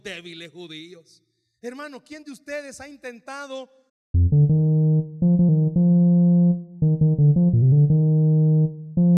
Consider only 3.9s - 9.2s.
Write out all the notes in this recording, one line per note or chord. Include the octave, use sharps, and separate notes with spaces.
F2
D3
D#3
F3
F3
D#3
F3
D#3
D#3
D3
F3
A#2
C3
D3
D#3
F3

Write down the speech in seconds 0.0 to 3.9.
débiles judíos? Hermano, ¿quién de ustedes ha intentado